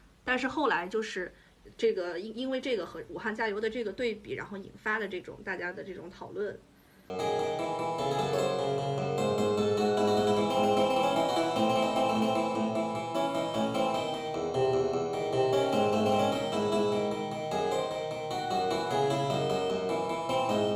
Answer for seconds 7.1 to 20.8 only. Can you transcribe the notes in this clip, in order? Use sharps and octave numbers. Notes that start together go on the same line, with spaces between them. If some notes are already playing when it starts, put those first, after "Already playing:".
Already playing: F#2
D#3 G#4
D#3
E3
E3
C#3 A4
G#4
F#2 A4
C#5
F#2 C5
C#3
C#3
F#2
G#2 C5
G#2 C5
G#2 A4
G#2 F#4
G#2 E4
F#4
G#2 D#4
E4
E3
C4
G#2
C4
E3 C4
C4
E3
C#4
E3 D#4
F#4
E3 E4
A2 C4
C4
E3
D#4
E3 C4
A3
A2
C4
E3
A2
E3
E3
E3 C#4
E3 D#4
A2 C#4
E3 C4
D#3 D#4
D#3
E2
C3
E2
E2
D#3
C3
D#3 C#4
G#2 C4
G#2 A3
C4
D#3
C#4
D#3 D#4
G#2 E4
G#2 E4
D#3
D#3
D#3
F#2 G#4
D#3 C5
D#3
D#3
D#3 F#4
F#2 F#4
E3 F#4
C#3 G#4
C#3 E4
F#2 D#4
F#2 D#4
F#2
E3
E3
E3 C4
G#2 D#4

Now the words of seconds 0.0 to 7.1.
但是后来就是这个因因为这个和武汉加油的这个对比，然后引发的这种大家的这种讨论。